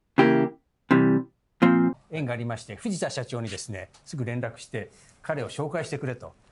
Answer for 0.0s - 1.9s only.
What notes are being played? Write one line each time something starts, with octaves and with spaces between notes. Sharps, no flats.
C#3 E3 A#3 E4 G4
C3 E3 G3
A#2 F3 C4